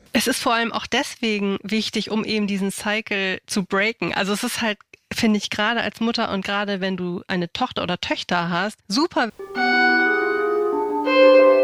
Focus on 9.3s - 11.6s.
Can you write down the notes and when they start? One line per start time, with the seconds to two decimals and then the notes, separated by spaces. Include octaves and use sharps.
9.39 G4
9.56 B3 F#5
9.73 E4
9.89 G4
10.06 G#4
10.22 F4
10.39 G#4
10.56 G#4
10.73 D4
10.90 D4
11.05 B4 C5
11.23 G4
11.39 E5